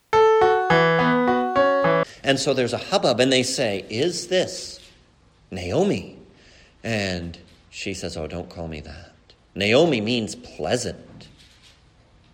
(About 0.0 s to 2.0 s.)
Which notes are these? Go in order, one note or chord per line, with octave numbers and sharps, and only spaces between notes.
A4
F#4
E3
B3
F#4
C#4
E3